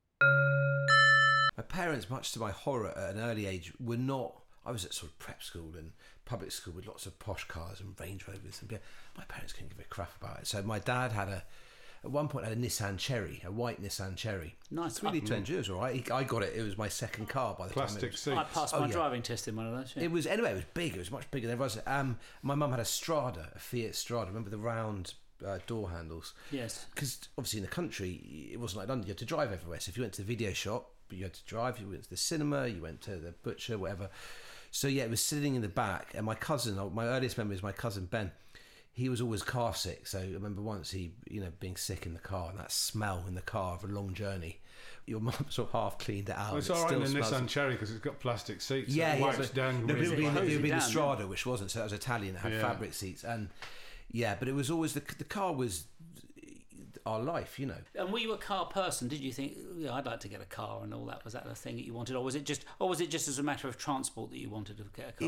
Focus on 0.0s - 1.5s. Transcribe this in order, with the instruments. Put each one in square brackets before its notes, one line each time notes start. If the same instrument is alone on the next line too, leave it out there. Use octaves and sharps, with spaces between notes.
[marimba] C#3
[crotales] E6 A6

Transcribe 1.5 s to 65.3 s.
My parents, much to my horror at an early age, were not. I was at sort of prep school and public school with lots of posh cars and Range Rovers, and beer. my parents couldn't give a crap about it. So my dad had a. At one point, had a Nissan Cherry, a white Nissan Cherry. Nice. It's really trendy. It was all right. I got it. It was my second car by the time. Plastic It was. I passed Oh, my yeah. driving test in one of those. Yeah. It was anyway. It was big. It was much bigger than it was. Um, my mum had a Strada, a Fiat Strada. Remember the round uh, door handles? Yes. Because obviously in the country, it wasn't like London. You had to drive everywhere. So if you went to the video shop, you had to drive. You went to the cinema. You went to the butcher, whatever. So yeah, it was sitting in the back. And my cousin, oh, my earliest memory is my cousin Ben. He was always car sick. So I remember once he, you know, being sick in the car and that smell in the car of a long journey. Your mum sort of half cleaned it out. Well, it's and it all right in the smells- Nissan Cherry because it's got plastic seats. yeah, it yeah, wipes but- down. No, but it would be, it would be the Strada, which wasn't. So that was Italian. It had Yeah. fabric seats, and yeah, but it was always the the car was our life, you know. And were you a car person? Did you think, yeah, I'd like to get a car and all that? Was that the thing that you wanted, or was it just, or was it just as a matter of transport that you wanted to get a car?